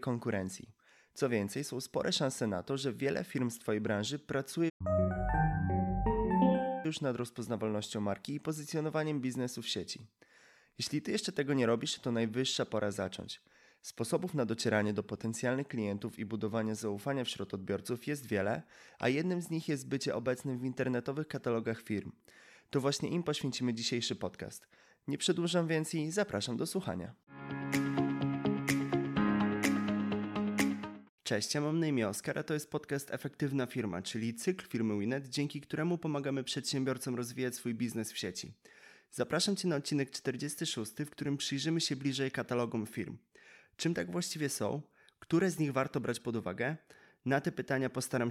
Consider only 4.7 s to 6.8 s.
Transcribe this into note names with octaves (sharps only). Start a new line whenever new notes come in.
F#2
D#5
F#3
F#5
G1
A5
D#3 G5
F#2
F#3
G1
A3 A#5
F#3
A5
C4
G5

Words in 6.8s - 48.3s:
już nad rozpoznawalnością marki i pozycjonowaniem biznesu w sieci. Jeśli Ty jeszcze tego nie robisz, to najwyższa pora zacząć. Sposobów na docieranie do potencjalnych klientów i budowanie zaufania wśród odbiorców jest wiele, a jednym z nich jest bycie obecnym w internetowych katalogach firm. To właśnie im poświęcimy dzisiejszy podcast. Nie przedłużam więc i zapraszam do słuchania. Cześć, ja mam na imię Oskar, a to jest podcast Efektywna Firma, czyli cykl firmy Winet, dzięki któremu pomagamy przedsiębiorcom rozwijać swój biznes w sieci. Zapraszam Cię na odcinek 46, w którym przyjrzymy się bliżej katalogom firm. Czym tak właściwie są? Które z nich warto brać pod uwagę? Na te pytania postaram